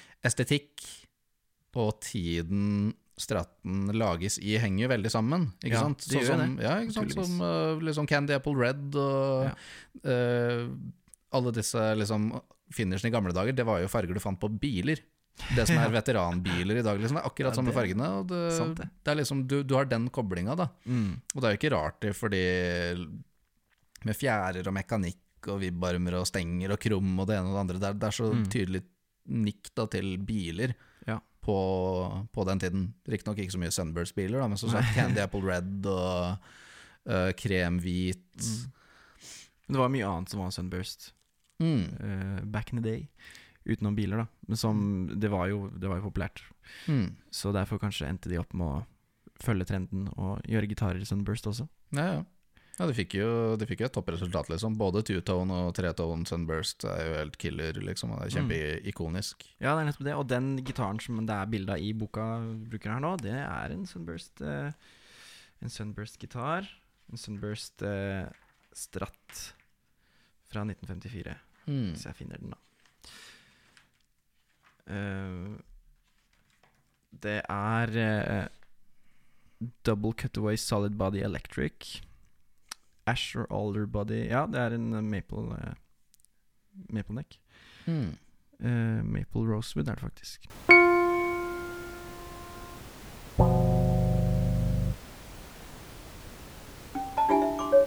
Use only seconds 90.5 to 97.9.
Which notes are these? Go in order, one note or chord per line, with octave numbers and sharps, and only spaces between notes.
F4 C#7
G1 B2 F3
C#4
D#5 A5 A#5
D4 E4 F4 G4 E5 G#5
E5
C6 D6
C#5